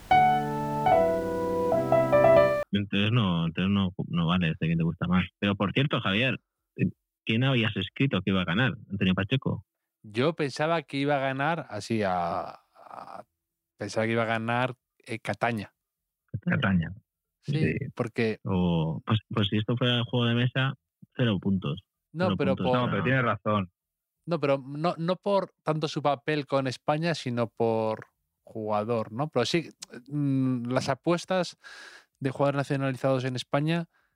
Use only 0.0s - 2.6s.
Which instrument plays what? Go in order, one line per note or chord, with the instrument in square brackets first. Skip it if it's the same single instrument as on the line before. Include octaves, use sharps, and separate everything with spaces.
[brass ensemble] D3 A3 D4 A4 [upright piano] F#5
[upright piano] F#5
[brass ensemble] G2 F#3 C4 E4 B4 [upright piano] E5
[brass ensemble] C3 G3 B3 E4 [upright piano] E5
[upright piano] E5
D5
E5
D5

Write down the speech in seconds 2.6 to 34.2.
Entonces no, entonces no, no vale este que te gusta más. Pero por cierto, Javier, ¿quién habías escrito que iba a ganar? ¿Antonio Pacheco? Yo pensaba que iba a ganar así a. a- pensaba que iba a ganar eh, Cataña. Cataña. Sí, Sí. porque. O, pues, pues si esto fuera juego de mesa, cero puntos. No, Cero pero puntos. por, No, pero tienes razón. No, pero no, no por tanto su papel con España, sino por jugador, ¿no? Pero sí, mm, las apuestas de jugadores nacionalizados en España,